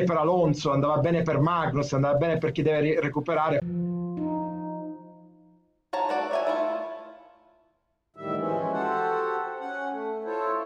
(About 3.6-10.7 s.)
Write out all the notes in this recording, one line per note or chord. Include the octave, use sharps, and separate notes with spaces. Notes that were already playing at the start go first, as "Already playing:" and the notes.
F3
D#4
F3 C#5 A5 A#5
A3 F#4 D5
C#5 E5 G#5
A3 E4 F4
E2 A2 D#3 G3 E5
E3 F3 G#3 C#4
F#4 G4 A4 C5 F#5
C#4 F#5
A3
E4 F4 A4 C5 C#5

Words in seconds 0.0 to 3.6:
per Alonso, andava bene per Magnus, andava bene per chi deve recuperare,